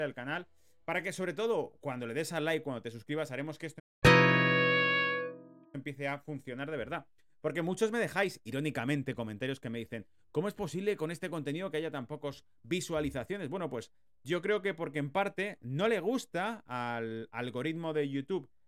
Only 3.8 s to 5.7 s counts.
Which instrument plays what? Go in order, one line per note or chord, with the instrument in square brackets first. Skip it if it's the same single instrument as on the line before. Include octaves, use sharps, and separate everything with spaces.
[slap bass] C3 F3 [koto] D#4 E4 D#5 [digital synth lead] B4 [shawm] C#5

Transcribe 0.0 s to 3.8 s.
Al canal, para que sobre todo cuando le des al like, cuando te suscribas, haremos que esto